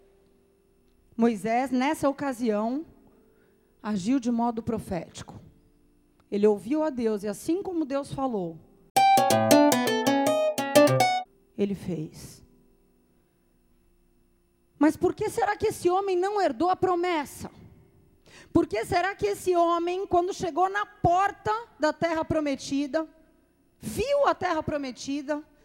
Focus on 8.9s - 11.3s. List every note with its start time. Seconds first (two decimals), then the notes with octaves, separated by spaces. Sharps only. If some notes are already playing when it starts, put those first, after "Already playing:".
8.96 G5
9.17 C#4
9.30 A2
9.51 D4
9.72 B3
9.87 A4
10.07 C#4
10.26 D#5
10.58 C#4
10.75 D4
10.87 C3
11.00 F#5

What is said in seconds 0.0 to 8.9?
Moisés, nessa ocasião, agiu de modo profético. Ele ouviu a Deus e, assim como Deus falou,